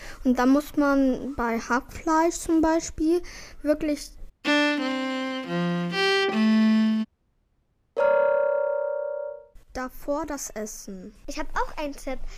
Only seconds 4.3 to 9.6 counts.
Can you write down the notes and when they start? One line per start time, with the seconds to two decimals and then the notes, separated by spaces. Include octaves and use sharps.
4.45 D4
4.82 C4
5.48 F3
5.95 G4
6.32 A3
7.97 A#4 B4 C#5 D5 A#5 F6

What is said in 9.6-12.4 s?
davor das essen. Ich habe auch einen Tipp.